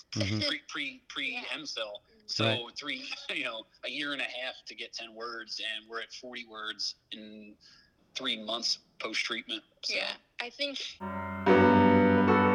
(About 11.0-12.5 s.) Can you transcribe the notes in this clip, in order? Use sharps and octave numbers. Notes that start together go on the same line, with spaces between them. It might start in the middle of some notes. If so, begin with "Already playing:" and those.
Already playing: F#2 G3
G2 F#3 B3
B4
F#4 A4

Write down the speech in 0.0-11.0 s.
Mhm. pre pre pre Yeah. EmCell. So Right. three, you know, a year and a half to get ten words, and we're at forty words in three months post treatment. So, Yeah, I think,